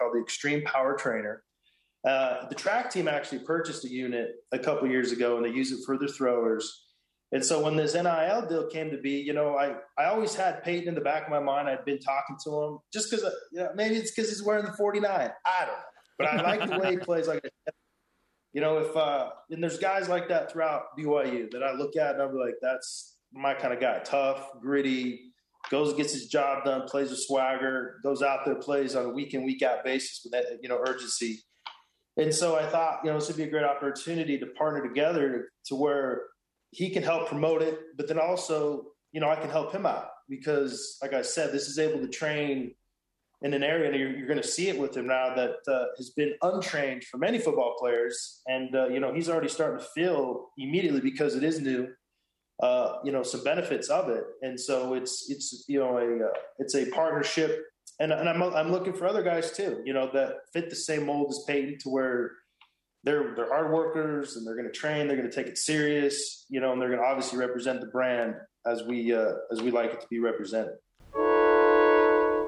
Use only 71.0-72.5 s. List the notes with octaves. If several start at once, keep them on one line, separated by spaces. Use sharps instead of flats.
D#4 F4 A4 B4 C#5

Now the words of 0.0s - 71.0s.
called the Extreme Power Trainer. Uh, the track team actually purchased a unit a couple years ago and they use it for their throwers. And so when this NIL deal came to be, you know, I, I always had Payton in the back of my mind. I'd been talking to him just because, uh, you know, maybe it's because he's wearing the 49. I don't know. But I like the way he plays. Like, you know, if, uh, and there's guys like that throughout BYU that I look at and I'm like, that's my kind of guy. Tough, gritty, goes gets his job done, plays with swagger, goes out there, plays on a week in, week out basis with that, you know, urgency. And so I thought, you know, this would be a great opportunity to partner together to, to where he can help promote it, but then also, you know, I can help him out because, like I said, this is able to train in an area, and you're, you're going to see it with him now that uh, has been untrained for many football players, and uh, you know he's already starting to feel immediately because it is new. Uh, you know some benefits of it, and so it's it's you know a uh, it's a partnership, and, and I'm I'm looking for other guys too, you know that fit the same mold as Payton to where they're they're hard workers and they're going to train. They're going to take it serious, you know, and they're going to obviously represent the brand as we uh, as we like it to be represented.